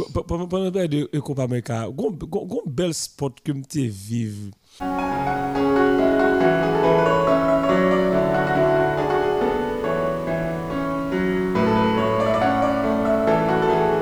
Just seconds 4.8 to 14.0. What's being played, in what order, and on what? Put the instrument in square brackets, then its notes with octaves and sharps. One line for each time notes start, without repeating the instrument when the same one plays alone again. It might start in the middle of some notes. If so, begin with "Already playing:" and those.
Already playing: [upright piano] F#3 C#4 F#5 G#5
G#5
C#3
F#5
C#4 G#4
F#4
G#3 E4
F#4
E3 F#4
G#4
A4
E3 B4
B4
C#5
C#4 E5
E5
C#5
F#3 D5
D5
D3 E4
F#4
F#4
D3 E4
F#4
D4 G#4
F#4
G#4
B3 A4
E3 C#5
E3
C#4
F#3
A2 B4
A4
B4
A2 C#5
D5
E5
D5
C#4 F#5
D5
A3
E5
E3 A4
F#4
A4
E3 G#4